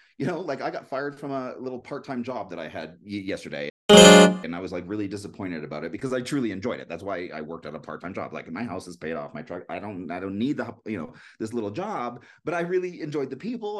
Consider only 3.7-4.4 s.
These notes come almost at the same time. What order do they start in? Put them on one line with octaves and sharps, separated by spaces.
G#3 F#3 C5 F4 D4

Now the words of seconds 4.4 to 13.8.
and I was like really disappointed about it because I truly enjoyed it. That's why I worked at a part-time job. Like my house is paid off, my truck, I don't I don't need the, you know, this little job, but I really enjoyed the people.